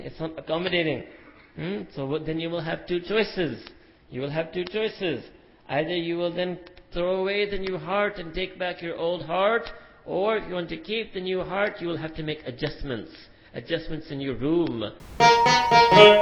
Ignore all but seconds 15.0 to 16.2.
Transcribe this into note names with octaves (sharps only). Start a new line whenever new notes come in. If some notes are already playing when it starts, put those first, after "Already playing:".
A#3
B3
A#3
F#3
G#3